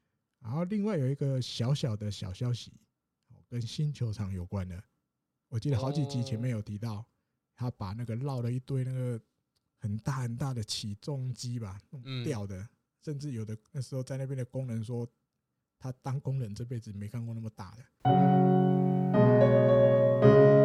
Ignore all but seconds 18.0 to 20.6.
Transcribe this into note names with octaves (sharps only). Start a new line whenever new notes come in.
C#3 F#3 F#5
B2 G#3 D#5
C#5
C#5
C#3 G#3 D#5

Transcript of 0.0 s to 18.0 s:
然后另外有一个小小的小消息，跟新球场有关的，我记得好几集前面有提到，他把那个绕了一堆那个。很大很大的起重机吧，弄掉的，嗯、甚至有的那时候在那边的工人说，他当工人这辈子没看过那么大的。